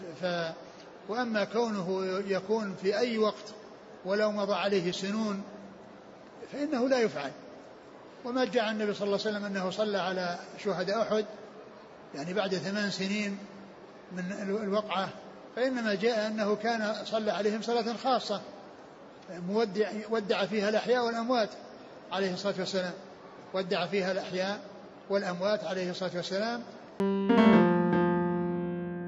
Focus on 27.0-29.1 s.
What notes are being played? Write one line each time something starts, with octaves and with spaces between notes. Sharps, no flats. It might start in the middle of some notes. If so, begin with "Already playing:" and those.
Already playing: G3
A#3
A3
G3
F3
F3